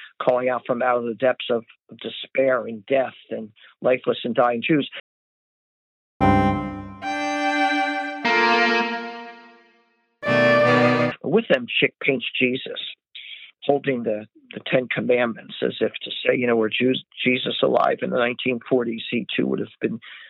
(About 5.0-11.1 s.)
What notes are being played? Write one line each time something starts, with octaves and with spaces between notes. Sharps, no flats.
C#2 G2 C4
D4 G5
A#3 F4 A4
B2 D#3 A3 D5
B2 D#3 B3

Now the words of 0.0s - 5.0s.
calling out from out of the depths of despair and death and lifeless and dying Jews?